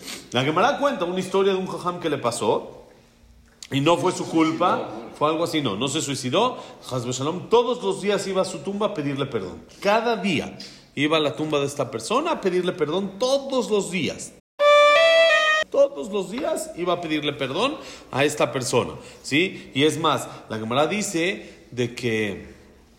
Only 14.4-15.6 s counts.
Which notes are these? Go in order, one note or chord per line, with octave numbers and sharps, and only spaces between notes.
D5
E5
D#5